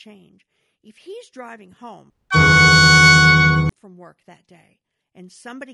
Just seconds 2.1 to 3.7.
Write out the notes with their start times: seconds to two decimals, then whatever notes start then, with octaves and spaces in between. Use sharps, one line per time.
2.34 F#1 E2 D#3 F#5 C#6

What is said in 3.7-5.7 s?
from work that day and somebody